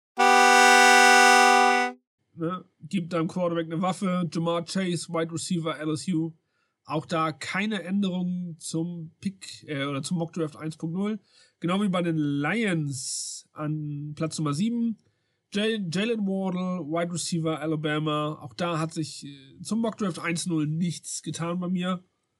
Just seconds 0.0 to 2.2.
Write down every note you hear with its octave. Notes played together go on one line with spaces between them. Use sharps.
B3 G4